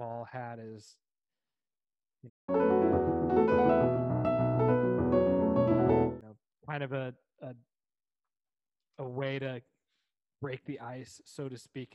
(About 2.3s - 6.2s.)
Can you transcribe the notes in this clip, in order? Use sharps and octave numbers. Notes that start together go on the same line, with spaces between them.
F#2 C#5
A4
B4
A3
F#4
F#2 E4
E4
E2 F#4
E3
E3
F#4
A3 A4
B4
E2
F#5
E3 E5
B2
B2
B1
B1 E5
B1
B2
A4
B3 B4
F#3
E2
F#3 C#5
F#2
A3
E1 C#5
E4
E1
F#4
E2 A4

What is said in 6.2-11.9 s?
know, kind of a, a, a way to break the ice, so to speak,